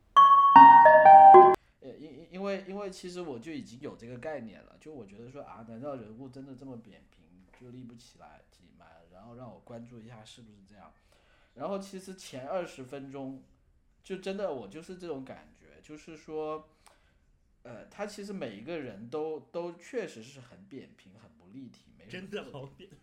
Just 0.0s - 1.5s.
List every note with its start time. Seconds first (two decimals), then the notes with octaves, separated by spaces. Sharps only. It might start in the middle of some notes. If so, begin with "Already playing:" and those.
0.17 C#6
0.56 C#4 A#5
0.85 D#5
1.05 G5
1.34 F#4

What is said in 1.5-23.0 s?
呃，因因因为因为其实我就已经有这个概念了，就我觉得说啊，难道人物真的这么扁平，就立不起来起来，然后让我关注一下是不是这样？然后其实前二十分钟，就真的我就是这种感觉，就是说，呃，他其实每一个人都都确实是很扁平、很不立体，没真的好扁。